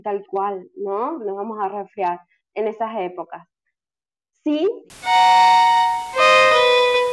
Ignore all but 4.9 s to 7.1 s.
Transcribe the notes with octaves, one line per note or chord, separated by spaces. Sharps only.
F#5 A#5
C5 D#5
B4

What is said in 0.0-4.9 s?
tal cual, ¿no? Nos vamos a resfriar en esas épocas. Sí,